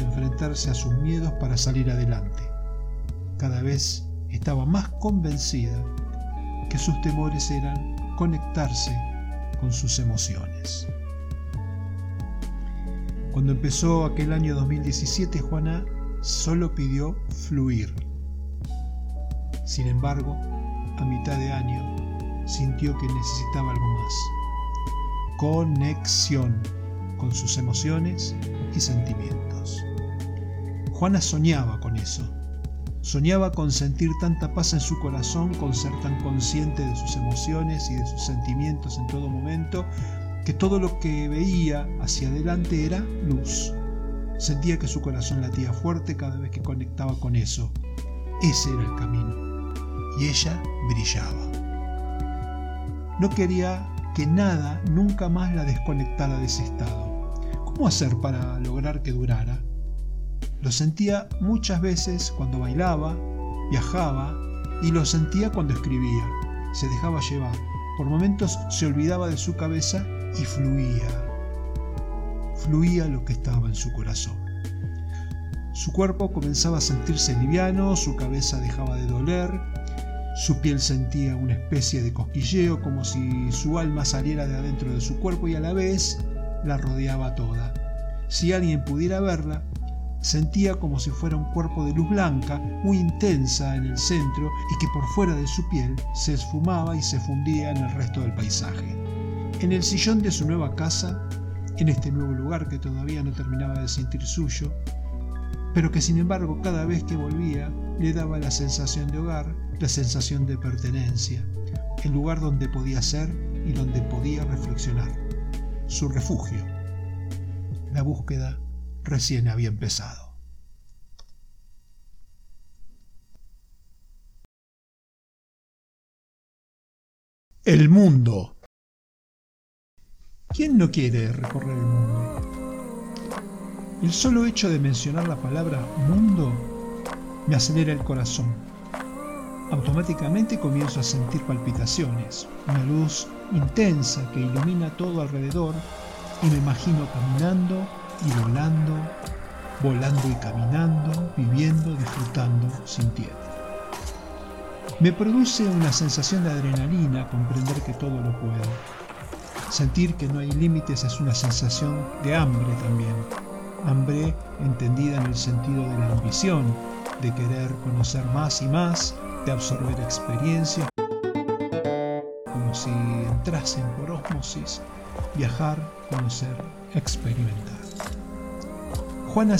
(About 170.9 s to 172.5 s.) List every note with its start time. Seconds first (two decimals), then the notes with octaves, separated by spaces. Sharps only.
170.98 A4
171.11 A4
171.23 F#4
171.35 D4
171.48 A4
171.60 D4
171.72 E3
171.85 D3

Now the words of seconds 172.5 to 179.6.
como si entrasen por ósmosis, viajar, conocer, experimentar. Juana